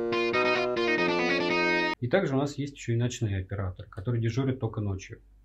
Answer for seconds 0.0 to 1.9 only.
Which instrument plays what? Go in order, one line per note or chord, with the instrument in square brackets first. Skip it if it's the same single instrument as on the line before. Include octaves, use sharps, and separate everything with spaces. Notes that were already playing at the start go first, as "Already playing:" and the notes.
Already playing: [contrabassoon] A#2
[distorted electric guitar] F4
[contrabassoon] B2 [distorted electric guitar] D#4
[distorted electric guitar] D#4
[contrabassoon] B2 [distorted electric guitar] F4
[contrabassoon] A#2 [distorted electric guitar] F4
[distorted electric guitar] D#4
[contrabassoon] F2 [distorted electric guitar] D#4
[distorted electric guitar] D4
B3
C#4
D4
D#4